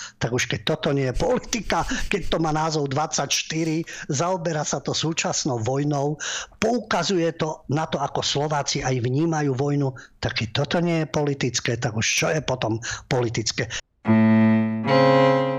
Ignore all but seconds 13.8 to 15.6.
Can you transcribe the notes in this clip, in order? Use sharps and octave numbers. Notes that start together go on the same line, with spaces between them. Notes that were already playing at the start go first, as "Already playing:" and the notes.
A2
C#3 C4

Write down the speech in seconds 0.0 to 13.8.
Tak už keď toto nie je politika, keď to má názov 24, zaoberá sa to súčasnou vojnou, poukazuje to na to, ako Slováci aj vnímajú vojnu, tak keď toto nie je politické, tak už čo je potom politické?